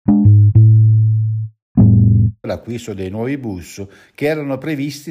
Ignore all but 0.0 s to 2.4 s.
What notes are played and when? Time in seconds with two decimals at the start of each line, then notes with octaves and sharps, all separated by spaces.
0.08 G#3 D4
0.25 G#2
0.55 A2
1.77 F1 A2 G3 B3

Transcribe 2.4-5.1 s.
l'acquisto dei nuovi bus che erano previsti